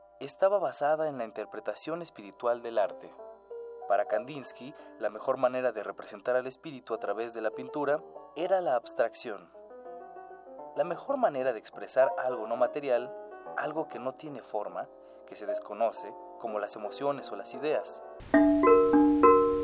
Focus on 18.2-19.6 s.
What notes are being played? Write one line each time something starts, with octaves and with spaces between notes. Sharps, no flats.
D4 E5
F#4 A#4
D4
F#4 A#4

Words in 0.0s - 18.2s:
estaba basada en la interpretación espiritual del arte. Para Kandinsky, la mejor manera de representar al espíritu a través de la pintura era la abstracción. La mejor manera de expresar algo no material, algo que no tiene forma, que se desconoce, como las emociones o las ideas,